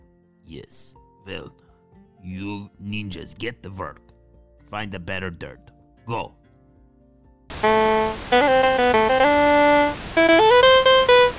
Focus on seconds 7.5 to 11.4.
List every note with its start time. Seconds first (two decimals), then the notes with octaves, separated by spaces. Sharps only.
7.64 A3
8.32 B3
8.41 D4
8.48 C4
8.63 C4
8.78 B3
8.94 A3
9.09 C4
9.20 C4
9.24 D4
10.17 E4
10.28 E4
10.39 A4
10.51 B4
10.63 C5
10.86 C5
11.09 B4